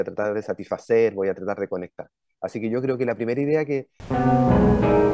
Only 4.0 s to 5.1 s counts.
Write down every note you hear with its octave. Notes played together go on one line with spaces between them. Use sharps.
C3 B3
B1 E2 G#3 B4
D#4 G#4 A#4 D5 E5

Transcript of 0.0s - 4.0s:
tratar de satisfacer, voy a tratar de conectar. Así que yo creo que la primera idea que,